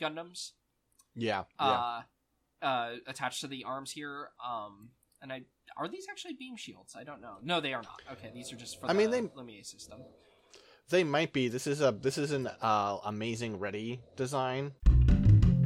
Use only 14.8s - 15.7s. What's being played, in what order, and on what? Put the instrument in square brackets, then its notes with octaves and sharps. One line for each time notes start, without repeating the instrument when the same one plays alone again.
[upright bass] B1 F4
G3 C4
G#2 E3
C3 F3